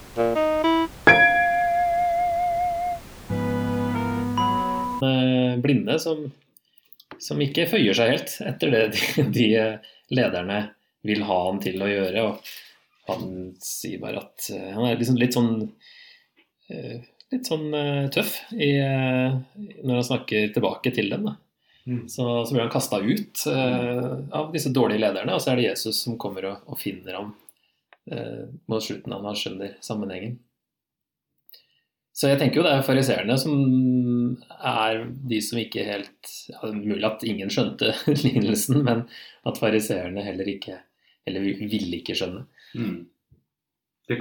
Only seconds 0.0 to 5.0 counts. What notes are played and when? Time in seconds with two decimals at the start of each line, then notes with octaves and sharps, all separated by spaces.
0.17 A#2
0.35 D#4
0.64 E4
1.07 F5 G#6 D7
3.30 G#2 F3 B3 C#4 D#4 B4
3.93 E3 F4 A#4
4.38 F#3 B5